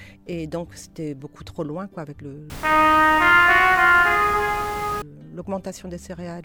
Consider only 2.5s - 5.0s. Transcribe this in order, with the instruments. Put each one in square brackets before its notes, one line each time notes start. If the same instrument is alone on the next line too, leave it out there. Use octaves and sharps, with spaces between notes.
[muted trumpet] D#4
F4
F#4
F4
G#4
G#4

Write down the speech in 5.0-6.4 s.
l'augmentation des céréales.